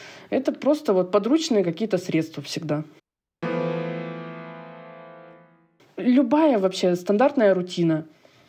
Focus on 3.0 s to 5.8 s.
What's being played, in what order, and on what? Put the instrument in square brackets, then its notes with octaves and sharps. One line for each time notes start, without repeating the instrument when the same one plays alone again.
[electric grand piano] E3 F3 A3 B3